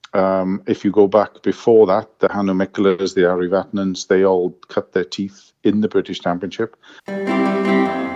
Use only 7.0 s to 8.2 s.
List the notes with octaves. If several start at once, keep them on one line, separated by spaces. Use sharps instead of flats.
G3
C4 E4 G4
G3
C4 E4 G4
F2